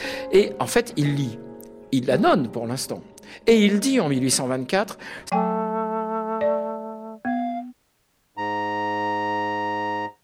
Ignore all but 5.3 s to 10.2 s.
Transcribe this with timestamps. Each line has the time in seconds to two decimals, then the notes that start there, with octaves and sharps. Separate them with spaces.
5.32 F#3 A3 G5 G#5
6.41 D5
7.25 B3 F5
8.37 G#2 A#5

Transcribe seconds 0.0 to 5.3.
Et en fait, il lit. Il l'annonce pour l'instant. Et il dit en 1824,